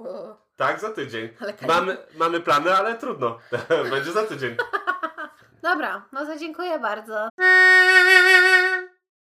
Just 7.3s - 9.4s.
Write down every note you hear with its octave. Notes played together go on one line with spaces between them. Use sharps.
F#4